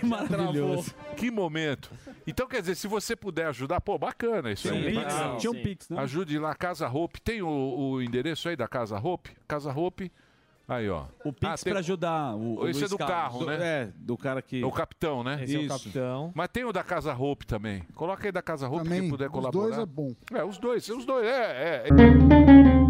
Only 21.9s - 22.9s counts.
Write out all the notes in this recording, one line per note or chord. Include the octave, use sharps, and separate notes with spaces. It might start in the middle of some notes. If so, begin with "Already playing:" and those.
Already playing: D#2 C#3
A#3
B3
C4
D4
C#4
C4